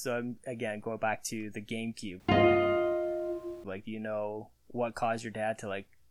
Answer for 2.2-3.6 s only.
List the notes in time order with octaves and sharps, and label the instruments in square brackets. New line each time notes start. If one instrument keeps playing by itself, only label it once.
[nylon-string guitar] F4 D#5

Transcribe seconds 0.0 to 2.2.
So I'm again going back to the GameCube.